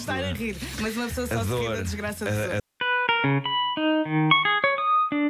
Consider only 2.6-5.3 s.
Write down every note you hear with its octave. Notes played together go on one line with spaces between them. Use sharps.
B4
A#4
C#3
B5
D#4
D#3
C#6
G#4
C#5
D#6
D4